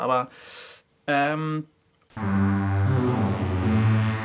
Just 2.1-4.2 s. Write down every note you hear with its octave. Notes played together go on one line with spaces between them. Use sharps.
A2
G2
C3
B2
A2
G2
F#2
A2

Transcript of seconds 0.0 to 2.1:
Aber ähm,